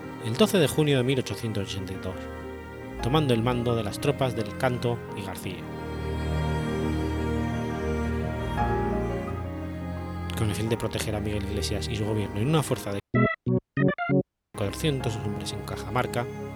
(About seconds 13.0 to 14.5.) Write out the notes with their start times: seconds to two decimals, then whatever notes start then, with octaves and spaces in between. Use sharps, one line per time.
13.14 B2 G#3 E5
13.46 B2 F#3
13.77 C#3 D#5
13.80 F#3
13.88 D5
13.98 F5
14.09 C#3 F#3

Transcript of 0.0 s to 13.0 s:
el 12 de junio de 1882 tomando el mando de las tropas del Canto y García. Con el fin de proteger a Miguel Iglesias y su gobierno en una fuerza de